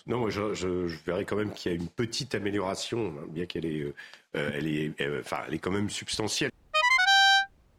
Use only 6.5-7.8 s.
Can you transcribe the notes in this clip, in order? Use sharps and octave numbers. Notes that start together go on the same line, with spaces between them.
D#5
B5
C6
F#5
G5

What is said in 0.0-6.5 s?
Non, moi je, je, verrais quand même qu'il y a une petite amélioration, bien qu'elle est, euh, elle est, euh, enfin, elle est quand même substantielle.